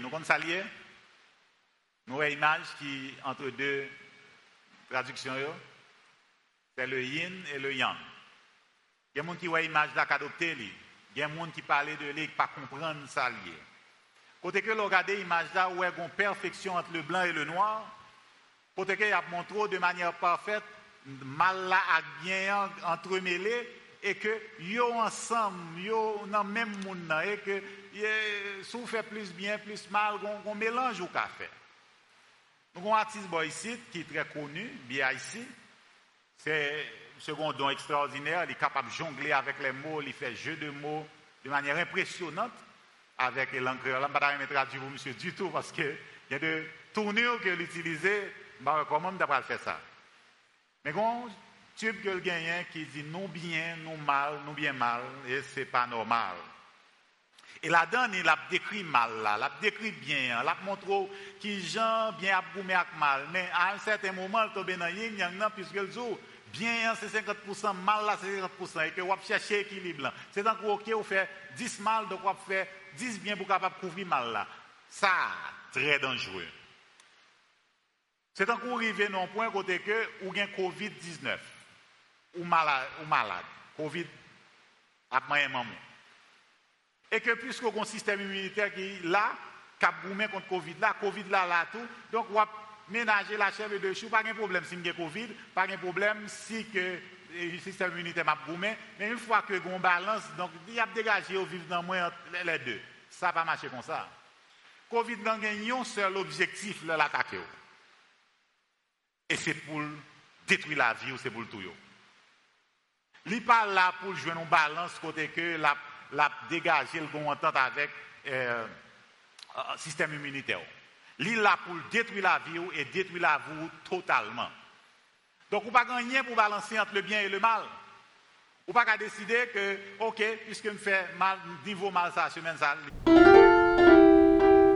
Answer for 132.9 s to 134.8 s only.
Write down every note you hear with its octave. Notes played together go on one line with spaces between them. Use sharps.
E4
F4
G4
F4 A4
F4
E4 G4
E4 G4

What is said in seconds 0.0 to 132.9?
Nous connaissons ça lié? Nous avons une image qui, entre deux traductions, c'est le yin et le yang. Il y a des gens qui voient l'image là qu'adopter. Il y a des gens qui parlent de lui qui ne pas comprendre ça lié. Côté que l'on regarde l'image là où il y a une perfection entre le blanc et le noir, Côté qu'il a montré de manière parfaite, mal là a bien entremêlé, et que yo ensemble, yo dans même monde et que si vous faites plus bien, plus mal, on, mélange au café. Donc, un artiste ici qui est très connu, bien ici, c'est un second don extraordinaire, il est capable de jongler avec les mots, il fait jeu de mots de manière impressionnante avec. Là, je ne vais pas traduire pour monsieur du tout parce qu'il y a des tournures qu'il utilise, je recommande pas faire ça. Mais quand tube que gagnant qui dit nous bien, nous mal, nous bien mal, et c'est pas normal. Et là-dedans, il a décrit mal là, il a décrit bien, il a montré qui gens bien abgoumé avec mal. Mais à un certain moment, il tombe dans yin yang puisque le jour, bien c'est 50%, mal là c'est 50%, et que vous chercher l'équilibre. C'est donc ok, vous fait 10 mal, donc vous fait 10 bien pour capable couvrir mal là. Ça, très dangereux. C'est un coup arrivé un point côté que ou gain Covid-19 ou malade, ou malade, Covid a maman. Et que puisque un système immunitaire qui est là, qui a contre Covid là, Covid là, là tout, donc on ménager la chèvre de chou, pas de problème si a Covid, pas de problème si que le système immunitaire m'a mais une fois que on balance, donc il y a dégagé au vivre dans moins les deux. Ça va marcher comme ça. Covid n'a un seul objectif, l'attaquer. Et c'est pour détruire la vie ou c'est pour le tout. Il pas là pour jouer une balance côté que la, la dégager le bon avec le euh, euh, système immunitaire. Il là pour détruire la vie et détruire la vie totalement. Donc, vous ne pas gagner pour balancer entre le bien et le mal. Ou pas qu'à décider que, ok, puisque je fais mal, niveau mal ça, semaine ça,